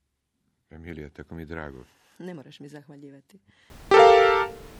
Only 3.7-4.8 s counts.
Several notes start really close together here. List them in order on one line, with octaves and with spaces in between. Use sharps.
G4 A4 A#4 F5